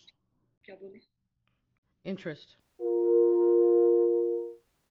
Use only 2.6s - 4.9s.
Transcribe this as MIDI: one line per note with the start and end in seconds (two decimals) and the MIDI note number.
2.81 4.52 65
2.81 4.52 70